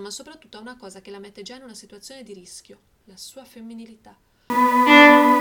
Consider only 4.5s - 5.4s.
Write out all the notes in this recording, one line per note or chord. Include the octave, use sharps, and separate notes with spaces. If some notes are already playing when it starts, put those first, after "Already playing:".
Already playing: B3
D4